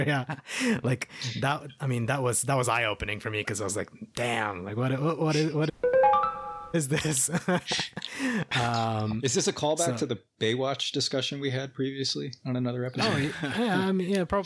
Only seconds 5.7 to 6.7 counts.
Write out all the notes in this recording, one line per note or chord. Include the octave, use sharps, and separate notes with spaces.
B4
C5
G#5
D6
E6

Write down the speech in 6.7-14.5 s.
is this?" um, Is this a callback So- to the Baywatch discussion we had previously on another episode? oh, yeah, I mean, yeah, prob-